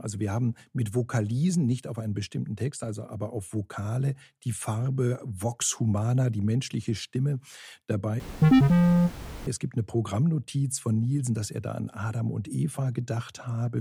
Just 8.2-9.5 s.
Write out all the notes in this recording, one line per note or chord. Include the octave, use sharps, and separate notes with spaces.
D#3
C4
C#3
F3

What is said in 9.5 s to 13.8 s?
Es gibt eine Programmnotiz von Nielsen, dass er da an Adam und Eva gedacht habe,